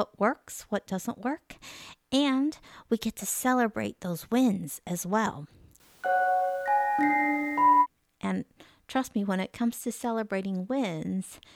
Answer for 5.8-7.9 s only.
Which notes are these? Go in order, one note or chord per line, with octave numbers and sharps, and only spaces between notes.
C#5 F#5 F#6
G#5 A#6
D4 A#6 C7
B5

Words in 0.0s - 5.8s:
what works, what doesn't work, and we get to celebrate those wins as well.